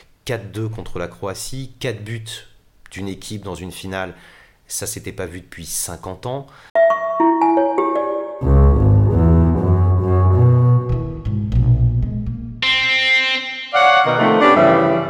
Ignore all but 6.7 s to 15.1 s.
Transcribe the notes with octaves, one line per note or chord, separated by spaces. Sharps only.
E5
C#6
E4
G#5
C#5
G4
D5
C#2
G#1
E2
F#2
F#2
B2
D#3 E4
C2 G#2
A#1 B2
G#3
A#3
C4
C#5 D5 F5 F#5
B2 D#3 A#4
C3 D#3 F3 A3
B3 C#4 D4 G4
G2 C#3 E3 F3 G3 E5